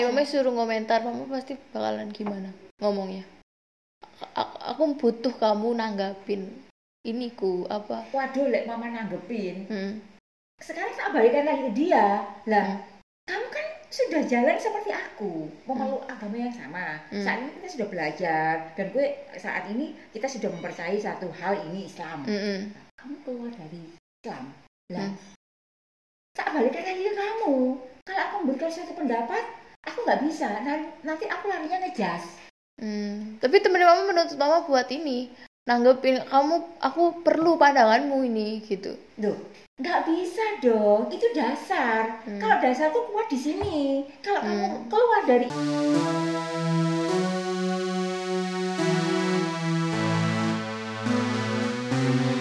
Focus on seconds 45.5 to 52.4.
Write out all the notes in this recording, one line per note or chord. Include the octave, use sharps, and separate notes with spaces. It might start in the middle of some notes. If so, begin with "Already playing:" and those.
Already playing: D3 D4
E3 E4
F#3 F#4
E3 E4
A2 A3
B2 B3
A2 A3
B2 B3
C3 C4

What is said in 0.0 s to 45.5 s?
aja. mama suruh komentar, mama pasti bakalan gimana ngomongnya. A- aku butuh kamu nanggapin ini ku apa? Waduh, lek mama nanggepin. Hmm. Sekarang tak balikan lagi ke dia. Lah, Hmm. Sudah jalan seperti aku. Memeluk agama yang sama. Hmm. saat ini kita sudah belajar dan gue saat ini kita sudah mempercayai satu hal ini Islam. Mm-mm. kamu keluar dari Islam. Lah Hmm. tak balik lagi ke kamu. Kalau aku memberikan suatu pendapat aku nggak bisa. Nan- nanti aku larinya ngejas. Hmm. Tapi temen mama menuntut mama buat ini nanggepin kamu aku perlu pandanganmu ini gitu. Loh, nggak bisa dong. Itu dasar. Hmm. Kalau dasarku kuat di sini. Kalau kamu Hmm. keluar dari